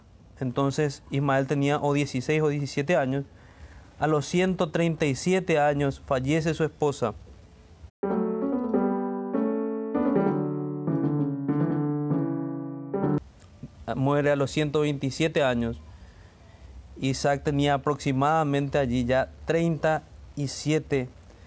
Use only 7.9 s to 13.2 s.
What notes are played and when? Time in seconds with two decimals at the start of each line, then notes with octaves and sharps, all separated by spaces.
8.03 G3
8.10 F#3 A3
8.42 C#4
8.52 B3
8.63 A3
8.73 G3 B3
9.33 A3 C#4
9.94 B3 D4
10.05 A3 C#4
10.15 E3 G3
10.26 D3 F#3
10.87 C#3 E3
11.03 D3
11.19 C#3
11.48 D3
11.60 E3
11.70 D3
12.10 C#3 E3
12.94 G3
13.02 D3 F#3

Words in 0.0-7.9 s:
Entonces Ismael tenía o 16 o 17 años. A los 137 años fallece su esposa.